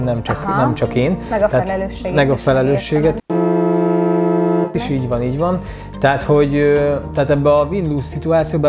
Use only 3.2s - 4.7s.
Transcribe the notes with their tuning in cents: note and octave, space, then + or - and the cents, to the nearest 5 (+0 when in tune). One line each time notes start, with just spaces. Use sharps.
F3 +0 E4 -30 A4 -35